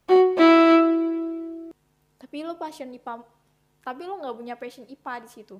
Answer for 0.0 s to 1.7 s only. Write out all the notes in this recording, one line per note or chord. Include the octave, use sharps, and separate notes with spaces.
F#4
E4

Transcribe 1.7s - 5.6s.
tapi lo passion IPA tapi lo nggak punya passion IPA di situ.